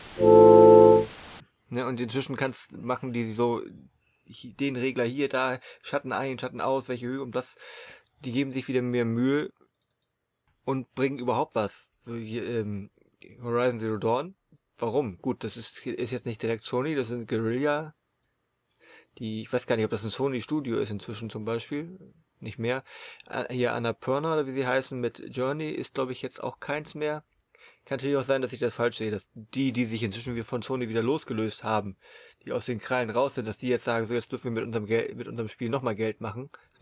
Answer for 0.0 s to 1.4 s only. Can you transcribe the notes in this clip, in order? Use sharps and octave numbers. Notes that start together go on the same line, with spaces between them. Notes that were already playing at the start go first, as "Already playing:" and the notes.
A1 A2 F4 A4 C5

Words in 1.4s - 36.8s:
ne, und inzwischen kannst, machen die so, den Regler hier, da, Schatten ein, Schatten aus, welche Höhe, und das, die geben sich wieder mehr Mühe und bringen überhaupt was. So hier, ähm, Horizon Zero Dawn. Warum? Gut, das ist, ist jetzt nicht direkt Sony, das sind Guerilla die, ich weiß gar nicht, ob das ein Sony Studio ist inzwischen zum Beispiel, nicht mehr. Äh, hier Annapurna oder wie sie heißen mit Journey ist glaube ich jetzt auch keins mehr. Kann natürlich auch sein, dass ich das falsch sehe, dass die, die sich inzwischen von Sony wieder losgelöst haben, die aus den Krallen raus sind, dass die jetzt sagen, so jetzt dürfen wir mit unserem Geld, mit unserem Spiel nochmal Geld machen. Das